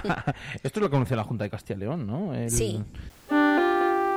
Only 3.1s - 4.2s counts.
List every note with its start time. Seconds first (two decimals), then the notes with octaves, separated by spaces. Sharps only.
3.30 D4 G4
3.58 F4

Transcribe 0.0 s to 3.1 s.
Esto es lo que anunció la Junta de Castilla y León, ¿no? Sí,